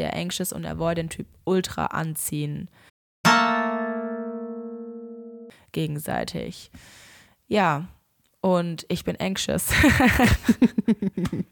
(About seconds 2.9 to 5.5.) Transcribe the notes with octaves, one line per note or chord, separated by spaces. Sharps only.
A3 A#3 A5